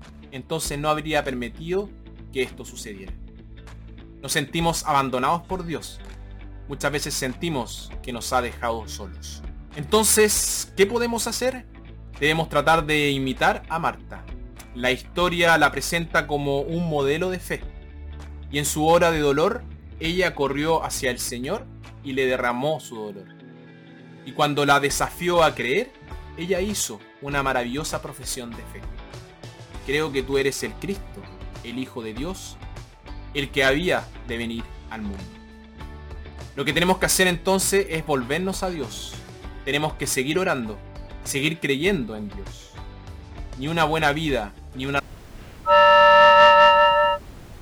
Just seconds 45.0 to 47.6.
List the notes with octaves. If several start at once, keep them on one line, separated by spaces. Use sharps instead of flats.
D5 A#5 E6